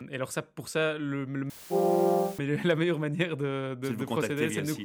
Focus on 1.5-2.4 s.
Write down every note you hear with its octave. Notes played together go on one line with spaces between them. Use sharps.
F3 G3 F4 G4